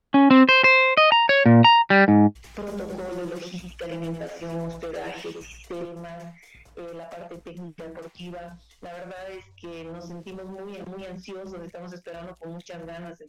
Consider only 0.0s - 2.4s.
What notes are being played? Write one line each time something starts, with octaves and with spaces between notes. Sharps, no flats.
C#4
C4
C5
C5
D#5
A#5
C#5
A#2
A#5
G3
G#2